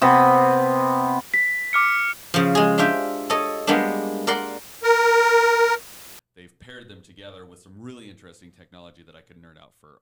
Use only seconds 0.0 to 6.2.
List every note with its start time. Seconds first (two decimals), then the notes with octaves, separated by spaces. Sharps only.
0.02 C3 B3
1.34 B6
1.73 D6 F6 C#7
2.34 C#3 F3
2.55 G#3 G#4
2.78 D4 F4 G4 E5 G5
3.30 A4 C#5 D#5
3.67 G3 G#3 A#3 B3 D4
4.27 A#4 D5 F#5 C6
4.83 A#4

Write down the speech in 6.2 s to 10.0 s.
They've paired them together with some really interesting technology that I could nerd out for